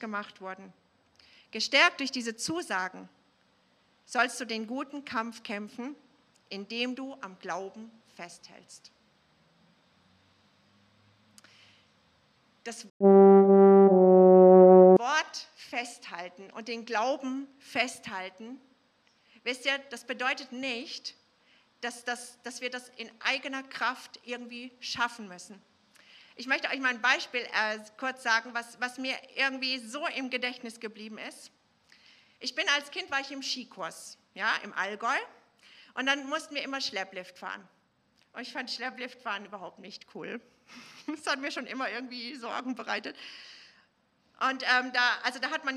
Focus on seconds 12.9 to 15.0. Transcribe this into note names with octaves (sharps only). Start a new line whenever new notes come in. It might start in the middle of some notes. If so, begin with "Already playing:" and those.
G3
G3
F#3